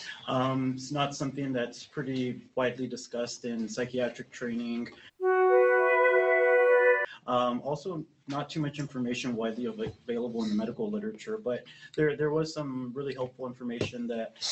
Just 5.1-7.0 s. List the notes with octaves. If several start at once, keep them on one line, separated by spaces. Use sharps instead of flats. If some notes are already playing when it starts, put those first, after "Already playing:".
F#4
B4
E5
F#4
B4
D5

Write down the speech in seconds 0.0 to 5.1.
Um, it's not something that's pretty widely discussed in psychiatric training.